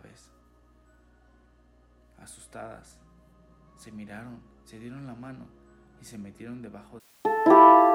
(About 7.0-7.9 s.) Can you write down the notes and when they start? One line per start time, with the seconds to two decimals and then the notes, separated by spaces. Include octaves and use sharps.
7.25 A4
7.46 E4 F4 G4